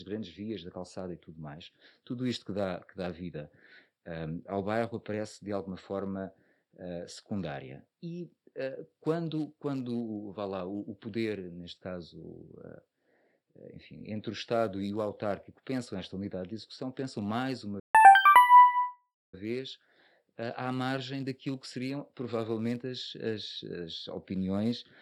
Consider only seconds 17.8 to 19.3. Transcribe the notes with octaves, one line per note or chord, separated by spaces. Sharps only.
A5
G5
G6
D6
B5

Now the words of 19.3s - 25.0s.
vez à margem daquilo que seriam provavelmente as, as, as, opiniões